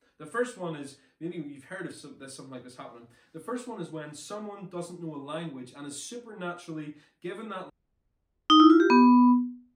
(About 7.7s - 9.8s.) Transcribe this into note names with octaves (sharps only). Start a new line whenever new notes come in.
D#4
E4
F4
G4
B3